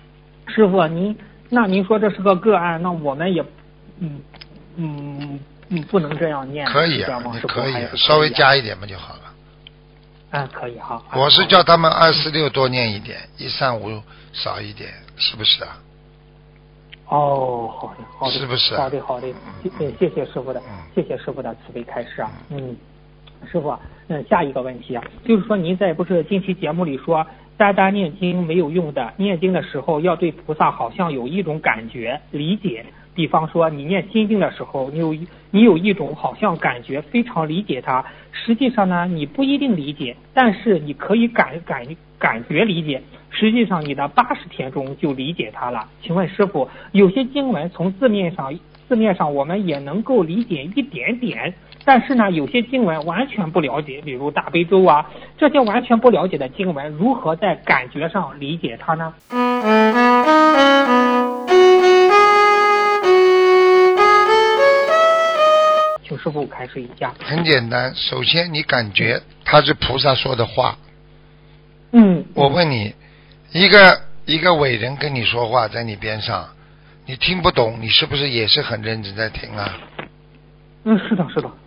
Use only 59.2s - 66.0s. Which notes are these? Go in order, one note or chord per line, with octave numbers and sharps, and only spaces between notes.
B3
A3
B3
D#4
C#4
B3
F#4
F#4
G#4
F#4
G#4
A4
C#5
E5
D#5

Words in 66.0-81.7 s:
请师傅开示一下。很简单，首先你感觉他是菩萨说的话，嗯，我问你，一个一个伟人跟你说话，在你边上，你听不懂，你是不是也是很认真在听啊？嗯，是的，是的，